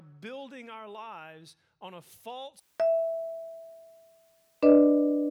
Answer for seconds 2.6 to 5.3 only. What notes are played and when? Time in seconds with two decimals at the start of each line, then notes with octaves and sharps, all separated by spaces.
2.80 E5
4.63 D4 B4 D5 D#5